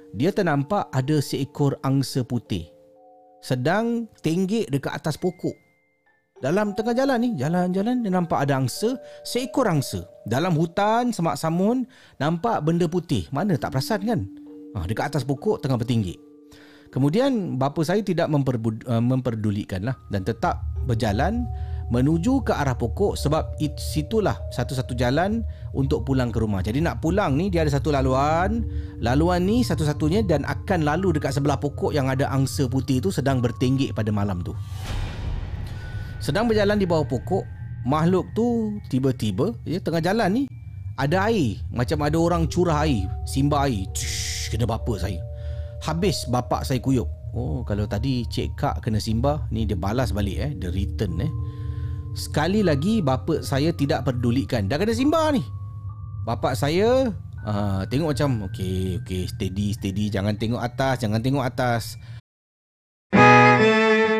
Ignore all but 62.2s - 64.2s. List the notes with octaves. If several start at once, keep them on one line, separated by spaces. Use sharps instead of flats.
B2 G#4
A3 A4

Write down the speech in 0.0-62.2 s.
dia ternampak ada seekor angsa putih sedang tenggek dekat atas pokok. Dalam tengah jalan ni, jalan-jalan dia nampak ada angsa, seekor angsa. Dalam hutan semak samun, nampak benda putih. Mana tak perasan kan? Ha, dekat atas pokok tengah bertinggi. Kemudian bapa saya tidak memperbud, uh, memperdulikan lah dan tetap berjalan menuju ke arah pokok sebab it, situlah satu-satu jalan untuk pulang ke rumah. Jadi nak pulang ni dia ada satu laluan. Laluan ni satu-satunya dan akan lalu dekat sebelah pokok yang ada angsa putih tu sedang bertinggik pada malam tu. Sedang berjalan di bawah pokok, makhluk tu tiba-tiba ya tengah jalan ni ada air, macam ada orang curah air, simba air. Tsh, kena bapa saya. Habis bapak saya kuyup. Oh, kalau tadi cik kak kena simba, ni dia balas balik eh, dia return eh. Sekali lagi bapa saya tidak pedulikan. Dah kena simba ni. Bapak saya uh, tengok macam okey, okey, steady, steady, jangan tengok atas, jangan tengok atas.